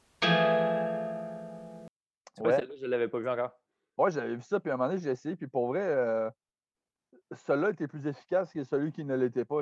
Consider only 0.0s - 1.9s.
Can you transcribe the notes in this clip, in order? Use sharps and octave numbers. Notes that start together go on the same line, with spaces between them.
E3 F3 A3 G#4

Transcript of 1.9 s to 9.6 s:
Ouais. celle-là, je ne l'avais pas vu encore. Oui, j'avais vu ça, puis à un moment donné, j'ai essayé, puis pour vrai, euh, celui-là était plus efficace que celui qui ne l'était pas.